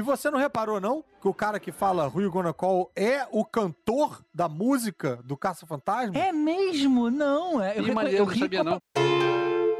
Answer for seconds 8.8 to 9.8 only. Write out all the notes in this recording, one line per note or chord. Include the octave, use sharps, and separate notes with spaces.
C#3 F4 A4
G3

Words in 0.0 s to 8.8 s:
E você não reparou, não? Que o cara que fala Who You Gonna Call é o cantor da música do Caça-Fantasma? É mesmo? Não. É, eu, Ih, eu eu sabia, com, a, não.